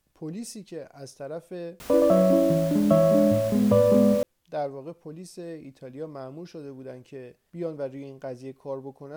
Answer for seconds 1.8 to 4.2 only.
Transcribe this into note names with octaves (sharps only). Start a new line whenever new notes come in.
C#4 E4 B4 D5
D5
F#3 C#5 E5
C#4 E4
E3
G#3 D4
E3 C#5 E5
G#3 D4
A2
G#3 B3
A2 B4 D5
G#3 B3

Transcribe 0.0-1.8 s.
پلیسی که از طرف